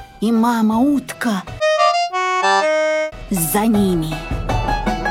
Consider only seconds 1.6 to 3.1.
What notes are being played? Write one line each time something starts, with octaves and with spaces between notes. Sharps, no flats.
D#5
D5 D#5 F5
F5
F#4
G3 A5
D#4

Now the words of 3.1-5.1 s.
за ними.